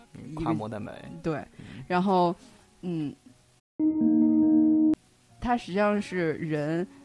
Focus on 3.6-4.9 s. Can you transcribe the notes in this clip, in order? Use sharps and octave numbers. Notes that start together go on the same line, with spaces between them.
D#4
A#3
D#4
A#3
D#4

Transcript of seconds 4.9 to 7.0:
它实际上是人